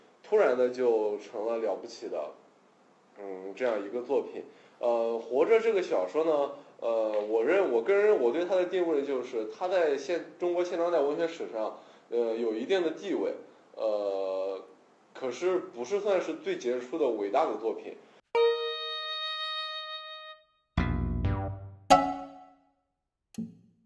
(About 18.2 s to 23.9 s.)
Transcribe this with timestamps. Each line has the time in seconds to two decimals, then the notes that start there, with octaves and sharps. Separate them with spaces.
18.35 A#4 D#5
20.77 A#1 E2 B2
21.25 G2
21.91 C#4 E5 F#5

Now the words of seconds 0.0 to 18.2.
突然的就成了了不起的。嗯，这样一个作品，呃，活着这个小说呢，呃，我认我个人我对它的定位就是，它在现中国现当代文学史上，呃，有一定的地位，呃，可是不是算是最杰出的伟大的作品，